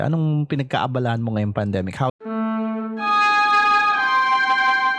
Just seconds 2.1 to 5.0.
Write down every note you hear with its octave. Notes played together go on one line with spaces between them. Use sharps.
A3
G#5 D#6
G5 C6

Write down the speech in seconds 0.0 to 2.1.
Anong pinagkaabalahan mo ngayong pandemic? How